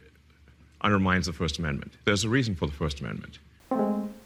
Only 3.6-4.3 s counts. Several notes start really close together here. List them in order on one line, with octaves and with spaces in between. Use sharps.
C4 A3 G#3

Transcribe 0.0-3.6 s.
undermines the First Amendment. There's a reason for the First Amendment.